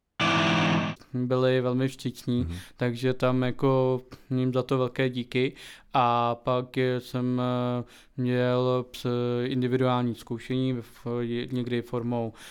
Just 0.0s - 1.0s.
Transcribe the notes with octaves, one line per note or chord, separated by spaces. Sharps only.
G#2 E3 D5